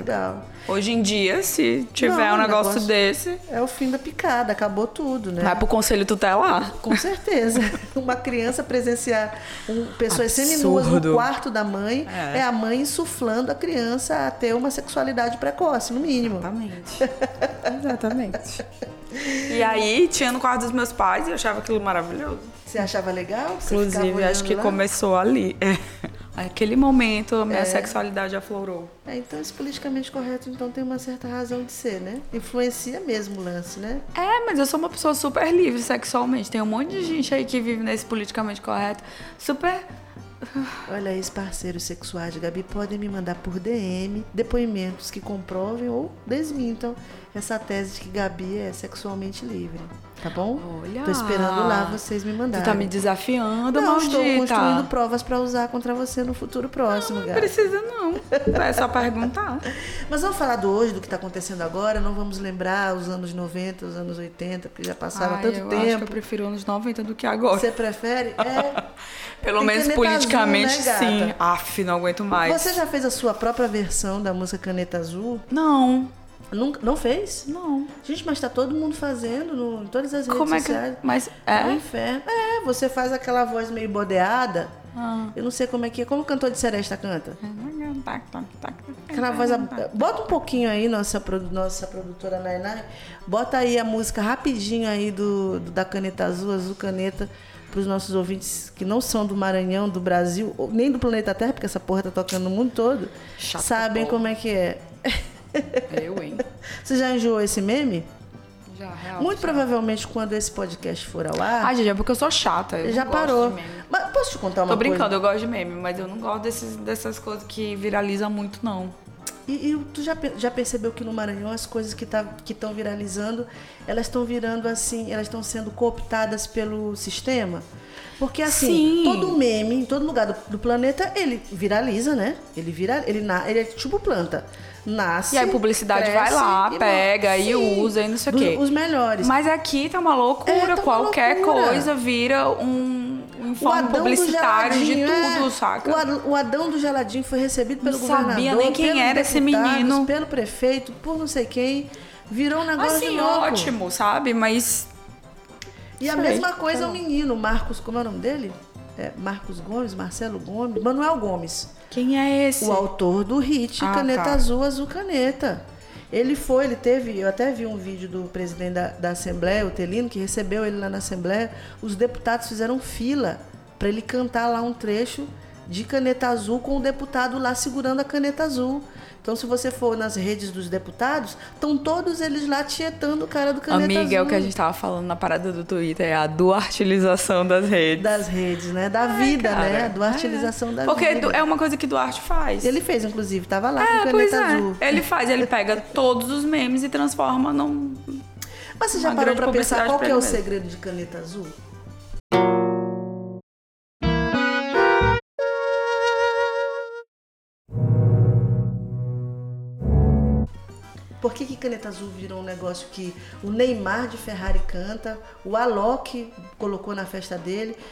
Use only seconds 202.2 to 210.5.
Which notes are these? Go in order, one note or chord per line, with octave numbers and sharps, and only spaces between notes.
A#2 F#3
C2 E3 A#3 E4
B3 C#4 B4 D#6 F#6
F4 G4 A#4 B4
B1 A2 B4
A#4 C#5
A1 B2 D#3 F#3
B2
G1 C#2 F#3 A3 B3